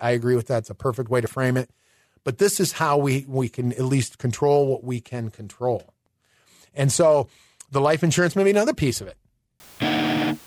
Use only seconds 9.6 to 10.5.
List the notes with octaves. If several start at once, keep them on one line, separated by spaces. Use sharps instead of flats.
D3 A#3 D#4 F#5